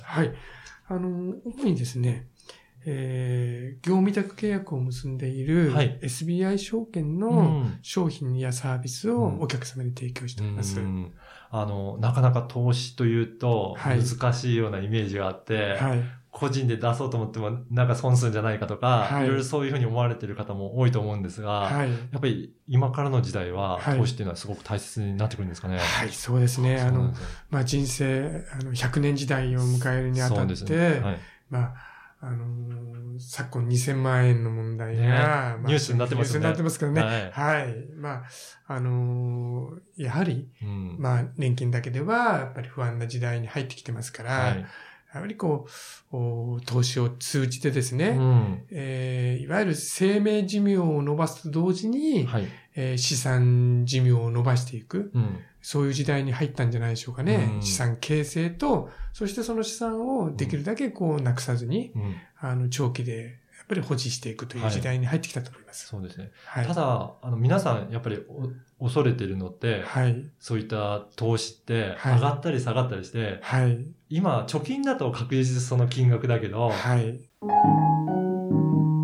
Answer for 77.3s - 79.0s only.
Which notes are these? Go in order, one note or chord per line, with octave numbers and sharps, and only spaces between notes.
G#3
G#5
F#5
D#3 G#5
G#5
D#4
F#3 F#5
F#3
D#3
D#3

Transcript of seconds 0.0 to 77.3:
はい。あの、主にですね、えー、業務委託契約を結んでいるはい SBI 証券うのん商品やサービスをお客様に提供しております。うんあの、なかなか投資というとはい難しいようなイメージがあって、はい。個人で出そうと思ってもなんか損するんじゃないかとか、はいい、ろいろそういうふうに思われている方も多いと思うんですが、はい。やっぱり今からの時代ははい投資っていうのはすごく大切になってくるんですかね？はい、そうですね。あの まあ、人生、あの、100年時代を迎えるにあたって、ねはいまあ、あのー昨今2000万円の問題が、ね。まあニュースになってますよね。ニュースになってますからね。はい。はい。まあ、あのーやはり、うん。まあ、年金だけでは、やっぱり不安な時代に入ってきてますから、はい。やはりこう、お投資を通じてですね、うん。えーいわゆる生命寿命を伸ばすと同時に、はい。えー資産寿命を伸ばしていく、うんそういう時代に入ったんじゃないでしょうかね。うん資産形成と、そしてその資産をできるだけこうなくさずに、うんあの、長期でやっぱり保持していくという時代に入ってきたと思います。そうですね。はい。ただ、あの、皆さん、やっぱりお恐れてるのって、はい。そういった投資って、はい上がったり下がったりして、はい。今、貯金だと確実にその金額だけど、はい。